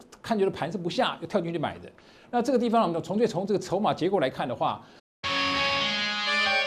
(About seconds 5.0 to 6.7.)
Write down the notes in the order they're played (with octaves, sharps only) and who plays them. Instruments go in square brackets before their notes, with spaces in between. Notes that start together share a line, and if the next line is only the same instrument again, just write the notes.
[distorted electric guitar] C#3 F#3 [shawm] C#5
[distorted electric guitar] D#2 C#4
G#3
[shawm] D5
[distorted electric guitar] C#5 [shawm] G5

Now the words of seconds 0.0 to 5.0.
看觉得盘是不下，又跳进去买的。那这个地方我们从最从这个筹码结构来看的话，